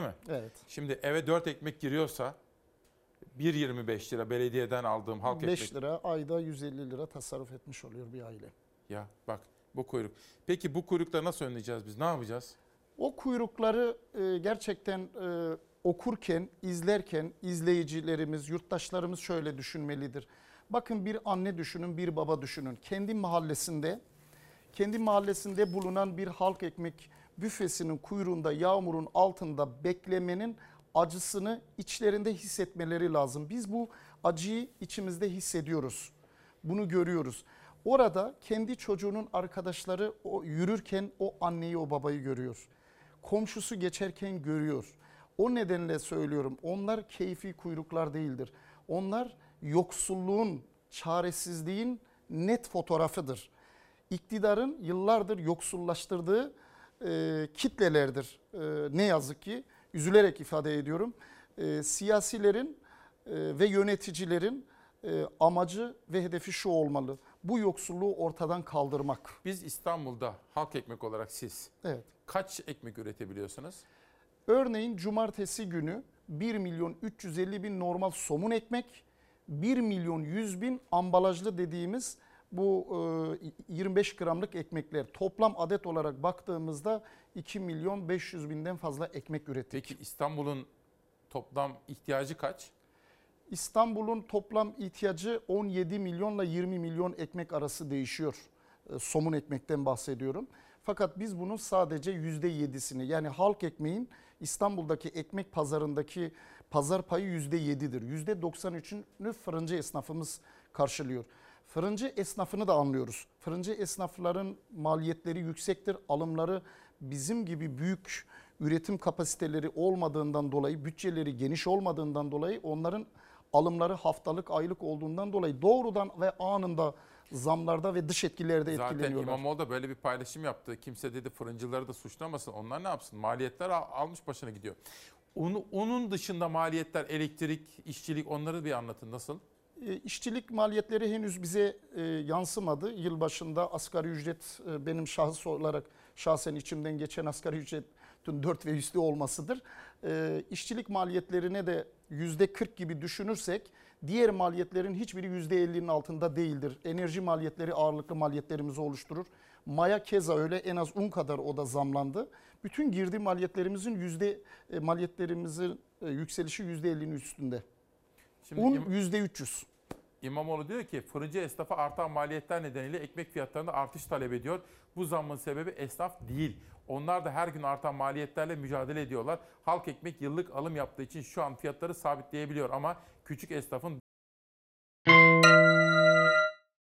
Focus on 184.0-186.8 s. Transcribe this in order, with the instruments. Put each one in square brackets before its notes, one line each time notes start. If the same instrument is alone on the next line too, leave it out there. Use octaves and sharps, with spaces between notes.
[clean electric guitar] E3 C6
[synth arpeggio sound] D#5 F6 B6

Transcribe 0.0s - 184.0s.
mi? Evet. Şimdi eve 4 ekmek giriyorsa 1.25 lira belediyeden aldığım halk 5 ekmek. lira ayda 150 lira tasarruf etmiş oluyor bir aile. Ya bak bu kuyruk. Peki bu kuyrukları nasıl önleyeceğiz biz? Ne yapacağız? O kuyrukları e, gerçekten e, okurken, izlerken izleyicilerimiz, yurttaşlarımız şöyle düşünmelidir. Bakın bir anne düşünün, bir baba düşünün. Kendi mahallesinde, kendi mahallesinde bulunan bir halk ekmek büfesinin kuyruğunda, yağmurun altında beklemenin acısını içlerinde hissetmeleri lazım. Biz bu acıyı içimizde hissediyoruz. Bunu görüyoruz. Orada kendi çocuğunun arkadaşları o yürürken o anneyi o babayı görüyor. Komşusu geçerken görüyor. O nedenle söylüyorum onlar keyfi kuyruklar değildir. Onlar yoksulluğun, çaresizliğin net fotoğrafıdır. İktidarın yıllardır yoksullaştırdığı e, kitlelerdir. E, ne yazık ki üzülerek ifade ediyorum. E, siyasilerin e, ve yöneticilerin e, amacı ve hedefi şu olmalı. Bu yoksulluğu ortadan kaldırmak. Biz İstanbul'da halk ekmek olarak siz Evet. kaç ekmek üretebiliyorsunuz? Örneğin cumartesi günü 1 milyon 350 bin normal somun ekmek, 1 milyon 100 bin ambalajlı dediğimiz bu e, 25 gramlık ekmekler toplam adet olarak baktığımızda 2 milyon 500 binden fazla ekmek ürettik. Peki İstanbul'un toplam ihtiyacı kaç? İstanbul'un toplam ihtiyacı 17 milyonla 20 milyon ekmek arası değişiyor. E, Somun ekmekten bahsediyorum. Fakat biz bunun sadece %7'sini yani halk ekmeğin İstanbul'daki ekmek pazarındaki pazar payı %7'dir. %93'ünü fırıncı esnafımız karşılıyor. Fırıncı esnafını da anlıyoruz. Fırıncı esnafların maliyetleri yüksektir. Alımları bizim gibi büyük üretim kapasiteleri olmadığından dolayı, bütçeleri geniş olmadığından dolayı onların alımları haftalık, aylık olduğundan dolayı doğrudan ve anında zamlarda ve dış etkilerde Zaten etkileniyorlar. İmamoğlu da böyle bir paylaşım yaptı. Kimse dedi fırıncıları da suçlamasın. Onlar ne yapsın? Maliyetler al- almış başına gidiyor. Onu, onun dışında maliyetler, elektrik, işçilik onları bir anlatın. Nasıl? E, İşçilik maliyetleri henüz bize e, yansımadı. Yılbaşında asgari ücret e, benim şahıs olarak şahsen içimden geçen asgari ücretin 4 ve üstü olmasıdır. E, işçilik maliyetlerine de %40 gibi düşünürsek diğer maliyetlerin hiçbiri %50'nin altında değildir. Enerji maliyetleri ağırlıklı maliyetlerimizi oluşturur. Maya keza öyle en az un kadar o da zamlandı. Bütün girdi maliyetlerimizin yüzde e, maliyetlerimizin e, yükselişi %50'nin üstünde. Şimdi Un İm- %300. İmamoğlu diyor ki fırıncı esnafa artan maliyetler nedeniyle ekmek fiyatlarında artış talep ediyor. Bu zammın sebebi esnaf değil. Onlar da her gün artan maliyetlerle mücadele ediyorlar. Halk ekmek yıllık alım yaptığı için şu an fiyatları sabitleyebiliyor ama küçük esnafın